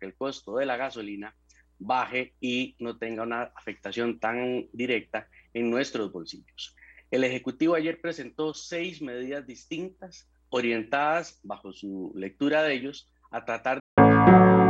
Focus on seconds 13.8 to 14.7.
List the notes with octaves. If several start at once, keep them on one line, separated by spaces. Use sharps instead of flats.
A1
F#3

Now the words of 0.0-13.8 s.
que el costo de la gasolina baje y no tenga una afectación tan directa en nuestros bolsillos. El Ejecutivo ayer presentó seis medidas distintas orientadas, bajo su lectura de ellos, a tratar